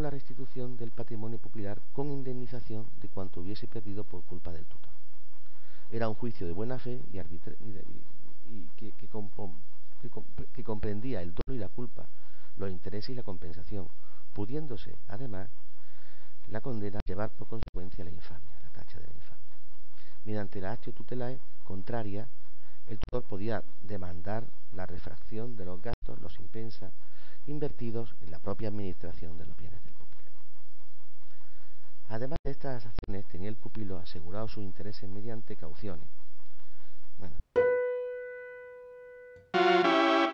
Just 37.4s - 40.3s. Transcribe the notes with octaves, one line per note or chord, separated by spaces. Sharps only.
B4
F#3 F4
C#4 E4 G4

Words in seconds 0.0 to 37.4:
la restitución del patrimonio pupilar con indemnización de cuanto hubiese perdido por culpa del tutor. Era un juicio de buena fe y, y, que, que comprendía el dolo y la culpa, los intereses y la compensación, pudiéndose, además, la condena llevar por consecuencia la infamia, la tacha de la infamia. Mediante la actio tutelae contraria, el tutor podía demandar la refracción de los gastos, los impensa, invertidos en la propia administración de los bienes del pupilo. Además de estas acciones, tenía el pupilo asegurado sus intereses mediante cauciones. Bueno,